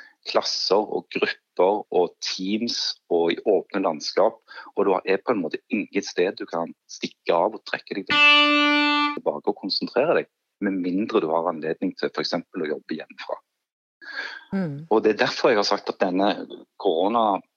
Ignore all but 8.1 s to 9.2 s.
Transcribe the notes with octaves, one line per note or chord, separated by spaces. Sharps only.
D4